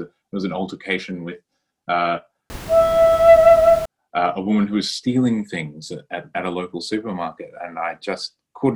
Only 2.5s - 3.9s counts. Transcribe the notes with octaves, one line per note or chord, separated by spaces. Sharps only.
E5